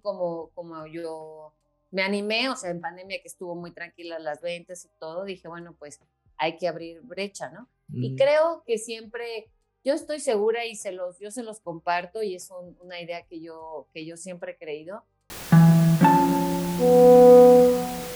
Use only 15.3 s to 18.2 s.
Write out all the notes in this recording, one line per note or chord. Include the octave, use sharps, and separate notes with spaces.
E3
F3 C#4 A5
B3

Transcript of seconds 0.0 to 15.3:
como, como yo me animé, o sea, en pandemia que estuvo muy tranquila las ventas y todo, dije, bueno, pues hay que abrir brecha, ¿no? Y creo que siempre, yo estoy segura y se los, yo se los comparto y es una idea que yo, que yo siempre he creído.